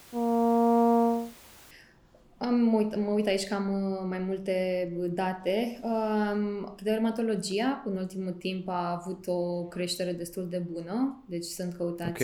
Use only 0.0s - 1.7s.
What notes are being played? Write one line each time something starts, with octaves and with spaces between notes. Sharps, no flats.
A#3